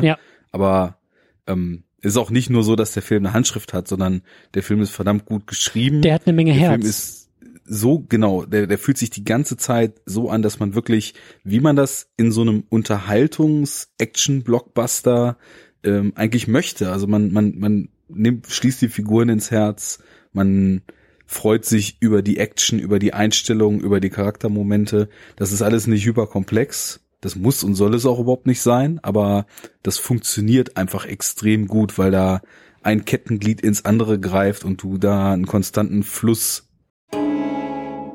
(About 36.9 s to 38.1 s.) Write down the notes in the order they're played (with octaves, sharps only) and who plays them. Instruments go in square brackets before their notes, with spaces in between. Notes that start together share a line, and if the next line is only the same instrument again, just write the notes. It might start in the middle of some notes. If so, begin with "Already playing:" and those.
[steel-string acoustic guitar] D2 [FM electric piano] G#3 [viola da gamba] C#4 E4 [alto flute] G#5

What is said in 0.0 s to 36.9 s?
Ja. Aber ähm, ist auch nicht nur so, dass der Film eine Handschrift hat, sondern der Film ist verdammt gut geschrieben. Der hat eine Menge Der Herz. So genau, der, der fühlt sich die ganze Zeit so an, dass man wirklich, wie man das in so einem Unterhaltungs-Action-Blockbuster ähm, eigentlich möchte. Also man, man, man nimmt, schließt die Figuren ins Herz, man freut sich über die Action, über die Einstellung, über die Charaktermomente. Das ist alles nicht hyperkomplex. Das muss und soll es auch überhaupt nicht sein, aber das funktioniert einfach extrem gut, weil da ein Kettenglied ins andere greift und du da einen konstanten Fluss